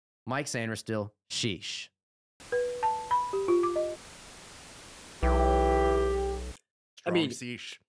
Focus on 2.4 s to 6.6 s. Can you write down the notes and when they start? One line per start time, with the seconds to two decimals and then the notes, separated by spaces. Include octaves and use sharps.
2.52 B4
2.83 A5
3.11 B5
3.33 G4
3.48 F4
3.63 D6
3.76 D#5
5.23 B1 E3 G4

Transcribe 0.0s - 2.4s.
Mike Sainristil, sheesh.